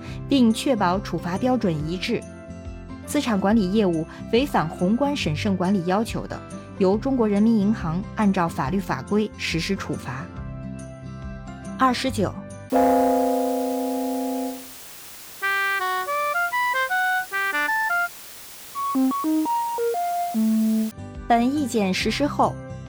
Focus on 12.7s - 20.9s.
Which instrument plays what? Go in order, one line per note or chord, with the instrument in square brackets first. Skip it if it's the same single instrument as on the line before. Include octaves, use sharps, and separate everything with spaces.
[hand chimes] C4 B4 C5 D#5 F5 G#5
[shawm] G4
F#4
D5
F5
B5
C5
F#5
G4
D4
A5
F5
[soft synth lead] C#6
C4
C#6
D#4
A#5
A#4
F5
A3